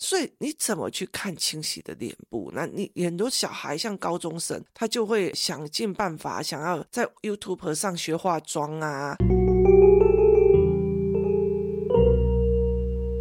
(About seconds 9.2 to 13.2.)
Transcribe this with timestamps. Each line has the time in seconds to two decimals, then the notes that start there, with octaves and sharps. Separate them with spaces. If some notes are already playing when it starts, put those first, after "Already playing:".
Already playing: A#1 A#2 F#3 F4
9.30 F#4
9.48 F#4
9.65 G4
9.82 G#4
10.01 A4
10.18 G#4
10.35 G4
10.54 E2 C#3 E3 G3
11.15 A4
11.24 G#4
11.90 B4
11.94 C2 B2 F#3 A#4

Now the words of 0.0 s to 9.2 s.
所以你怎么去看清洗的脸部？那你很多小孩像高中生，他就会想尽办法想要在 YouTube 上学化妆啊。